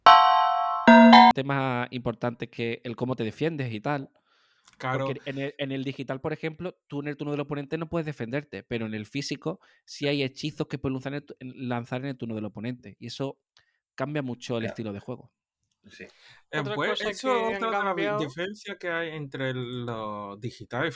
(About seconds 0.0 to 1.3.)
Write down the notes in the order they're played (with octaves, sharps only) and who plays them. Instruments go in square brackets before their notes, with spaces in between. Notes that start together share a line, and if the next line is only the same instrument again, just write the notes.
[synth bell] F5 F#5 A5 C6 C#6 E6
A#3 E5 A#5 G6
F#5 G#5 A#5 B5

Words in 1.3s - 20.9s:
temas importantes que el cómo te defiendes y tal. Claro, Porque en el, en el digital, por ejemplo, tú en el turno del oponente no puedes defenderte, pero en el físico sí hay hechizos que puedes lanzar en el, tu- en- lanzar en el turno del oponente. Y eso cambia mucho el estilo de juego. Sí. Eh, Otra pues, cosa eso que es otra de las cambiado- diferencias que hay entre los digitales